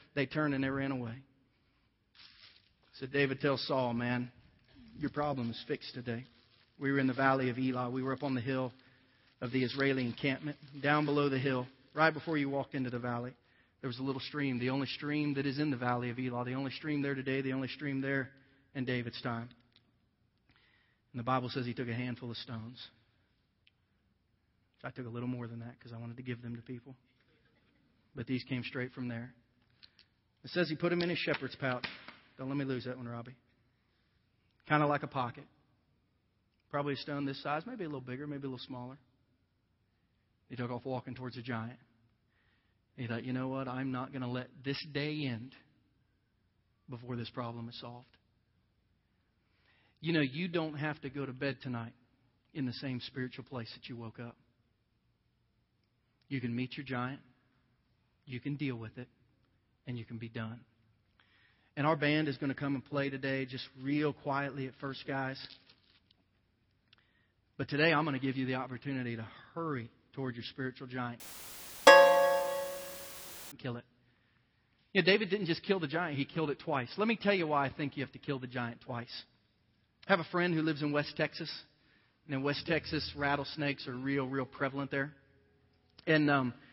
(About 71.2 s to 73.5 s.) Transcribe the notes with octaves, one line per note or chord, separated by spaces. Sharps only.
F3 C#5